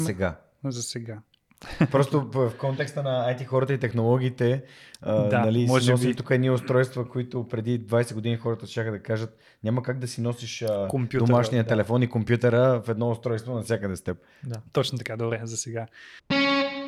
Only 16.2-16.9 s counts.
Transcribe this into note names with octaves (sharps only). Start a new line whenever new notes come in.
C#4